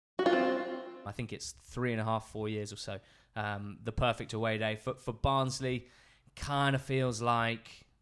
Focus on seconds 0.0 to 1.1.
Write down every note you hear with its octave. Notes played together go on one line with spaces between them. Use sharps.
F#4
F4
C4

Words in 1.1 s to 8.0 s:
I think it's three and a half, four years or so. Um, the perfect away day for for Barnsley kind of feels like